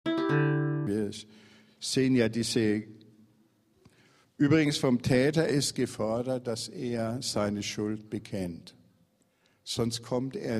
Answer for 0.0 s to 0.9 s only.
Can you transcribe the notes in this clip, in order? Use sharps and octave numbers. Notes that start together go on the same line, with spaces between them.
E4
G4
D3